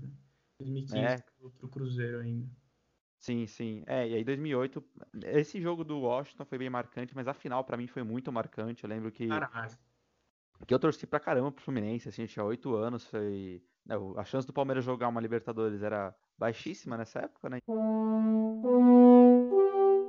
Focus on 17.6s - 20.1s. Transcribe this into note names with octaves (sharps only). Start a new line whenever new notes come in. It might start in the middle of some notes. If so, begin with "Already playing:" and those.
A3
B3
G4